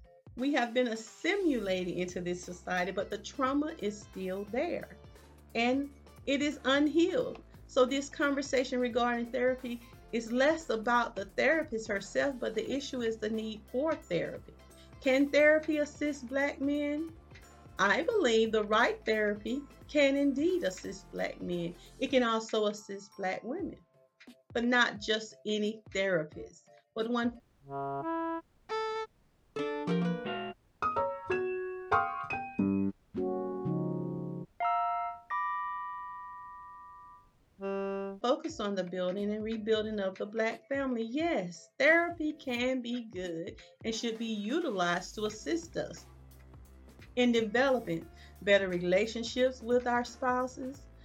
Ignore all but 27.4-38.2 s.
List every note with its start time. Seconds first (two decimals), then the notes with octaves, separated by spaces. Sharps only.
27.63 C#3
28.03 E4
28.69 A4
29.56 D4 A4
29.87 F3 G4 A4 A#4
30.01 A#3 B4
30.25 G#3 F#4 F5
30.82 D#6
30.96 C#5 A#5 E6
31.30 F#4 G#6 E7
31.91 F5 G5 C6 C#6 D#6 F6
32.30 G5 D#7
32.59 G2
33.14 G3 A#3 C#4 F#4
33.65 C#3 F3 D#4
34.60 F5 A#5 E6
35.30 B5 D6 A#6
37.61 G3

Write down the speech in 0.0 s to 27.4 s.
We have been assimilated into this society, but the trauma is still there and it is unhealed. So, this conversation regarding therapy is less about the therapist herself, but the issue is the need for therapy. Can therapy assist Black men? I believe the right therapy can indeed assist black men. It can also assist black women, but not just any therapist, but one